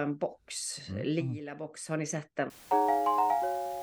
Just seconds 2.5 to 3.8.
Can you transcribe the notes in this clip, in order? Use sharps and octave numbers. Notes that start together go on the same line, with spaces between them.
D#4 G#4 C#5 F#5 A#5
F5 G#5
G#5 C6
F#5 A#5
F5 G#5
F#4 C#5